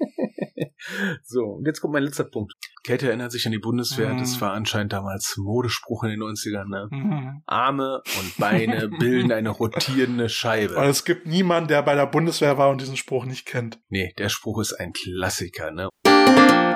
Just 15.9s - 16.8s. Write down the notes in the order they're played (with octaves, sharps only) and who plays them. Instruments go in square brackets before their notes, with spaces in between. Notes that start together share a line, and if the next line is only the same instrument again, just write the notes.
[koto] A#3 D4 [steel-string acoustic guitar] G4
[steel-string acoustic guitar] C4
[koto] A#3 D4
[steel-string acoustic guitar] F3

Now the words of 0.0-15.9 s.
So, und jetzt kommt mein letzter Punkt. Käthe erinnert sich an die Bundeswehr. Mm. Das war anscheinend damals Modespruch in den 90ern. Ne? Mhm. Arme und Beine bilden eine rotierende Scheibe. es gibt niemanden, der bei der Bundeswehr war und diesen Spruch nicht kennt. Nee, der Spruch ist ein Klassiker, ne?